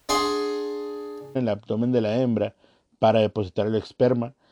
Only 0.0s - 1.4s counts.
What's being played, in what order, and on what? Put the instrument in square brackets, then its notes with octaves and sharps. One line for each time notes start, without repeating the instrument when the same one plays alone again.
[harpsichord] D4 G#4 F#5 C6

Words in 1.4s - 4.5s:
el abdomen de la hembra para depositar el esperma.